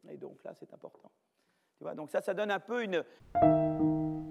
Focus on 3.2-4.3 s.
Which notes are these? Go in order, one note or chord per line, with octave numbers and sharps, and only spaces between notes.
F5
D#3 E5
D#3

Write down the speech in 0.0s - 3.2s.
Et donc là, c'est important donc ça, ça donne un peu une...